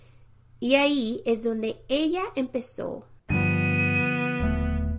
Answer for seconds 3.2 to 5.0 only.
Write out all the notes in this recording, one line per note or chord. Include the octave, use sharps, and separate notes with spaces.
G2 D3 F3 B3 D#7
D#1 A3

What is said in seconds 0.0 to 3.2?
Y ahí es donde ella empezó